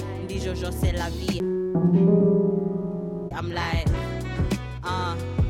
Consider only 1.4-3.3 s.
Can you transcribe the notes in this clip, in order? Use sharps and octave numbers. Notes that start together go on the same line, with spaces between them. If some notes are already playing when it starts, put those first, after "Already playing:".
Already playing: F#3
E3
F3
G3
G#3
G3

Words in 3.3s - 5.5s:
I'm like, uh,